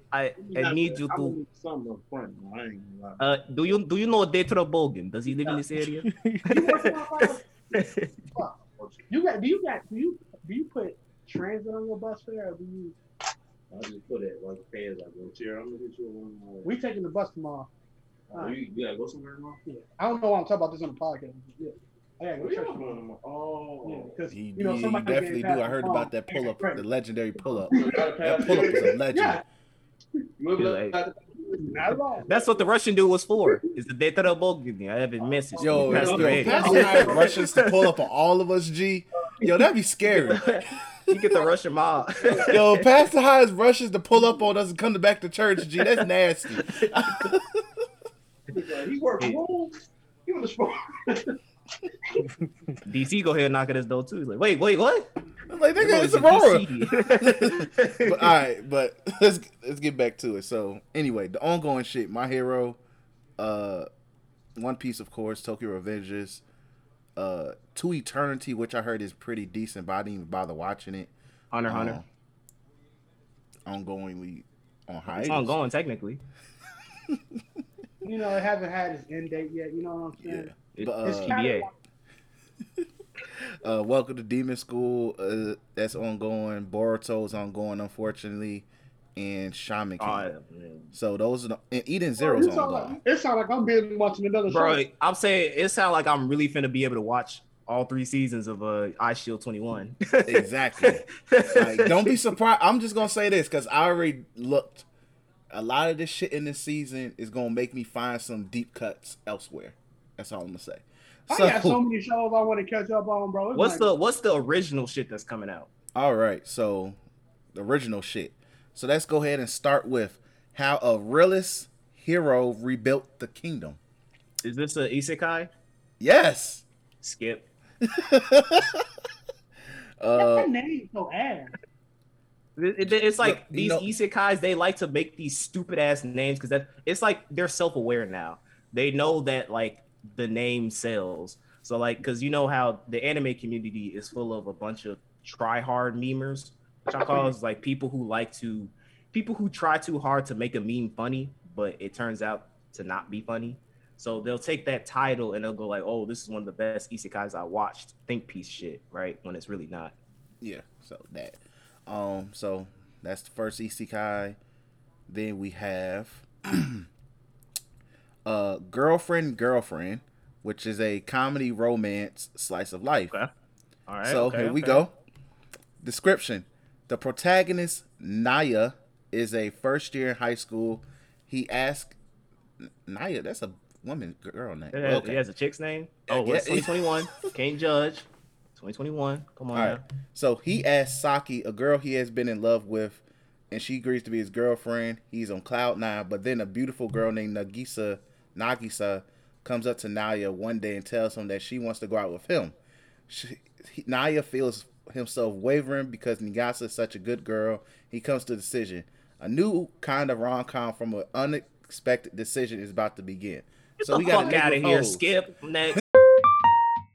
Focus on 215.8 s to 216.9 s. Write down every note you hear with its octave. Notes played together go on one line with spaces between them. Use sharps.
C5
D6
A#5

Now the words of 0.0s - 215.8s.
I I need you gonna to. need front. man. I ain't gonna lie. Uh, do you do you know Detro Bogan? Does he live in this area? you got do you got do you do you put transit on your bus fare or do you I just put it like pay as I go. Here, I'm gonna get you a one more. We taking the bus tomorrow. Oh, you, you gotta go somewhere tomorrow? Yeah. I don't know why I'm talking about this on the podcast. Yeah. I gotta go Where church y'all tomorrow. going tomorrow? Oh. Yeah, because You, you know you definitely do. I heard passed about that pull up, Right. the legendary pull up. That pull up was a legend. Yeah, Like- got not at all. That's what the Russian dude was for. Is the data the bogey? I haven't oh. messaged. Yo, That's yo, great. Pastor Hyde Russians to pull up on all of us, G. Yo, that'd be scary. you get the Russian mob. Yo, Pastor Hyde's Russians to pull up on us and come to back to church, G. That's nasty. He worked home. He was a DC go ahead and knock at his door too. He's like, wait, wait, what? I'm like, nigga, it's Boys in Aurora. DC. but all right, but let's let's get back to it. So anyway, the ongoing shit, my hero, uh, One Piece, of course, Tokyo Revengers, uh, To Eternity, which I heard is pretty decent, but I didn't even bother watching it. Hunter, Hunter. Um, ongoingly on hiatus. It's ongoing technically. You know, it hasn't had its end date yet. You know what I'm saying? Yeah. It- But, it's uh, TBA. Uh, Welcome to Demon School. Uh, that's ongoing. Boruto's ongoing, unfortunately, and Shaman King. Oh, man. So those are the, and Eden Zero's it sound ongoing. like it sound like I'm being watching another Bro, show. I'm saying it sounds like I'm really finna be able to watch all three seasons of uh Eyeshield 21. exactly. Like, don't be surprised. I'm just gonna say this because I already looked. A lot of this shit in this season is gonna make me find some deep cuts elsewhere. That's all I'm gonna say. I got so many shows I want to catch up on, bro. It's What's like- the what's the original shit that's coming out? All right, so the original shit. So let's go ahead and start with how a realist hero rebuilt the kingdom. Is this a isekai? Yes. Skip. Uh, that name so ass? It- it- it's like Look, these know- isekais. They like to make these stupid ass names because that it's like they're self aware now. They know that like the name sells. So like because you know how the anime community is full of a bunch of try hard memers, which I call is like people who like to people who try too hard to make a meme funny, but it turns out to not be funny. So they'll take that title and they'll go like, "Oh, this is one of the best isekais I watched." Think piece shit, right? When it's really not. yeah. So that. Um. So that's the first isekai. Then we have, uh, girlfriend, girlfriend, which is a comedy romance slice of life. Okay. All right. so okay, here we go. Description: The protagonist Naya is a first year in high school. He asks Naya. That's a woman, girl name. It has, Okay. it has a chick's name. Oh, Yeah, it's 2021. Can't judge. 2021. Come on All now. So he asks Saki, a girl he has been in love with, and she agrees to be his girlfriend. He's on cloud nine, but then a beautiful girl named Nagisa Nagisa comes up to Naya one day and tells him that she wants to go out with him. She, he, Naya feels himself wavering because Nagisa is such a good girl. He comes to a decision. A new kind of rom com from an unexpected decision is about to begin. Get so we got fuck out of here. Skip. Next.